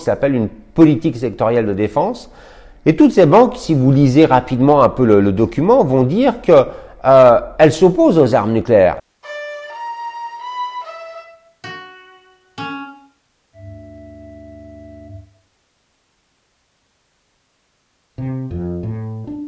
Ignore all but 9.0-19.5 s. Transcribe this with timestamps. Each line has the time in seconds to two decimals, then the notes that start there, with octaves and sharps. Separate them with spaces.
9.24 D5
9.73 A#5
10.42 B5
10.84 E5
11.64 F#4
12.58 C#4
13.55 D2 G2 E5
18.18 C3
18.51 F2
18.83 A2
19.27 D4